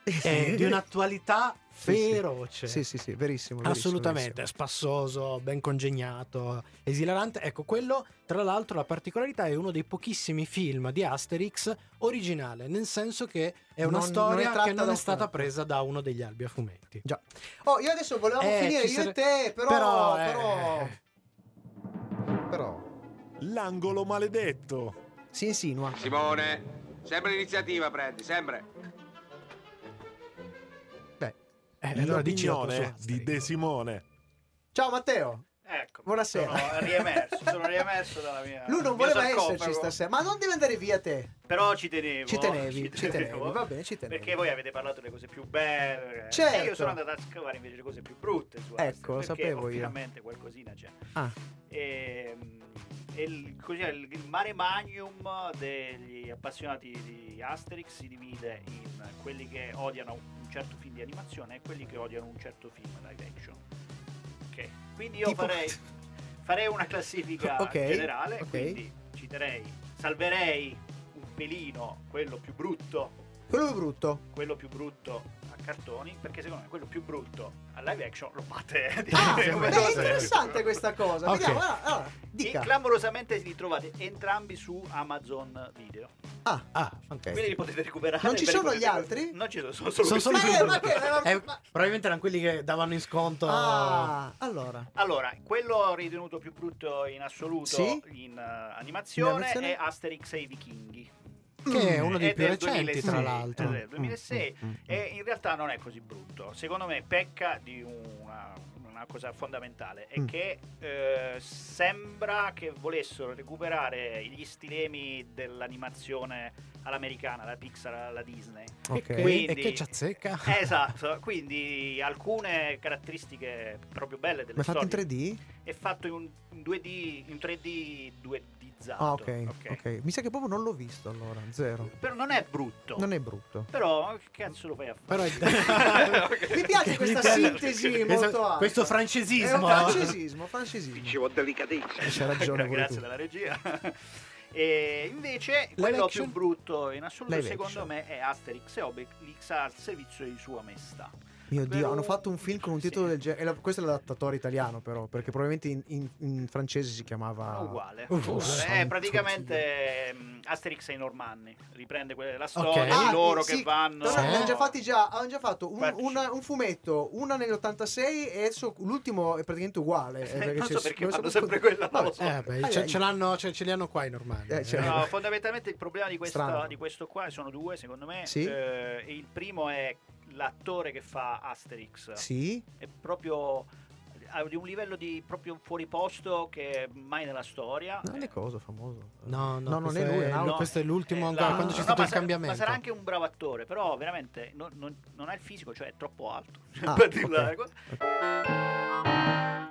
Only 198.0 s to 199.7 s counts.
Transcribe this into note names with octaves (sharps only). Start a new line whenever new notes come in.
D4 G#4 A4 E5 F5
F3 G5 F#6
D#3 A3 C5 C#5 G#5 E7
B5 C#6 D#6
B1 D3 C4 D#4 F#5 G#5 A5
D#3 D5 G5 A5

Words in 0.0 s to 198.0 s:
È di un'attualità Sì, sì. feroce. Sì, sì, sì, verissimo. verissimo, Assolutamente, verissimo. spassoso, ben congegnato, esilarante. Ecco, quello, tra l'altro, la particolarità è uno dei pochissimi film di Asterix originale, nel senso che è una Non- non è storia che non è stata fumetto. presa da uno degli albi a fumetti. Già. Oh, io adesso volevamo Eh, finire io sare- e te. Però, Però. eh. però L'angolo maledetto. si insinua. Simone, sempre l'iniziativa prendi, sempre. Beh. Eh, allora dici la tua L'opinione di. De Simone. Ciao Matteo. Ecco, Buonasera. Sono riemerso, sono riemerso dalla mia. Lui non voleva sarcofago. esserci stasera, ma non deve andare via te. Però ci tenevo. Ci tenevi, ci tenevi, va bene, ci tenevi. Perché voi avete parlato delle cose più belle. Certo. E io sono andato a scavare invece le cose più brutte. Su Ecco, lo sapevo io. Finalmente qualcosina c'è. Ah, E, e il, così, il, il mare magnum degli appassionati di Asterix si divide in quelli che odiano un certo film di animazione e quelli che odiano un certo film live action. Ok, quindi io Tipo- farei, farei una classifica Ok, generale, ok. quindi citerei, salverei un pelino quello più brutto quello più brutto. quello più brutto a cartoni perché secondo me quello più brutto a live action lo batte Ah, come beh, è interessante questa cosa. Ok. Vediamo, allora, allora, E dica. clamorosamente li trovate entrambi su Amazon Video. Ah, Ah, ok. Quindi li potete recuperare. Non ci sono gli altri? Non ci sono, sono solo sono solo Ma che- ma Eh, ma- probabilmente erano quelli che davano in sconto. Ah, allora. Allora, quello ritenuto più brutto in assoluto Sì? in eh, animazione, In animazione? è Asterix e i Vichinghi. Che è uno dei più recenti, 2006, tra l'altro. è del 2006 Mm, mm, mm, e in realtà non è così brutto. Secondo me pecca di una, una cosa fondamentale, è Mm. che eh, sembra che volessero recuperare gli stilemi dell'animazione all'americana, la Pixar, alla Disney. Ok. E, Quindi- e che ci azzecca? Esatto, quindi alcune caratteristiche proprio belle delle Ma è fatto in storie. 3D? È fatto in un in 2D, in 3D 2Dizzato. Ah, ok, ok. Mi sa che proprio non l'ho visto allora, zero. Però non è brutto. Non è brutto. Però che cazzo lo fai a Però fare? Mi piace questa sintesi Questo- molto alta. questo È francesismo. un francesismo, francesisimo. Ci vuol delicatezza. C'è ragione Grazie tu. della regia. E invece quello più brutto in assoluto secondo me è Asterix e Obelix al servizio di sua maestà. Mio Dio, Però- hanno fatto un film con un titolo Sì. del genere. la- Questo è l'adattatore italiano, però, perché probabilmente in, in- in francese si chiamava. Uguale. Oh, Uguale. è praticamente mm, Asterix e i Normanni. Riprende quella della Ok. storia Ah, di loro sì, che vanno. Sì. hanno già fatti già, hanno già fatto un, una- un fumetto, una nell'86 e adesso l'ultimo è praticamente uguale. eh, perché non c'è- so perché so fanno più- sempre quella. non lo so. Eh, beh, ce, ce l'hanno, ce, ce li hanno qua i normali. Eh, cioè- No, fondamentalmente il problema di, questa- di questo qua sono due, secondo me. Sì. Eh, il primo è l'attore che fa Asterix. Sì, È proprio di un livello di proprio fuori posto che mai nella storia. non è cosa famoso. No, no, non questo è lui. è- è no, altro. questo è l'ultimo Eh, ancora, la- quando c'è no, stato il sarà- cambiamento. Ma sarà anche un bravo attore, però veramente non, non- non ha il fisico, cioè è troppo alto. Ah, per dirla ok, cosa. ok.